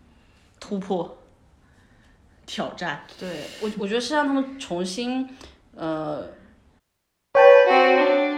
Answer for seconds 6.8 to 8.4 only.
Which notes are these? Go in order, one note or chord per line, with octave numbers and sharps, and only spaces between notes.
B4 C#5 G5 A5
C4 F#4
D4